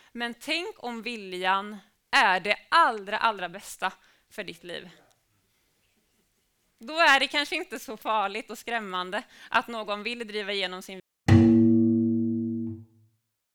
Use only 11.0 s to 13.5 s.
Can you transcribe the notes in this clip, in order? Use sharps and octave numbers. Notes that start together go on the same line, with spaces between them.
A2 A#3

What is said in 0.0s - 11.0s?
Men tänk om viljan är det allra, allra bästa för ditt liv. Då är det kanske inte så farligt och skrämmande att någon vill driva igenom sin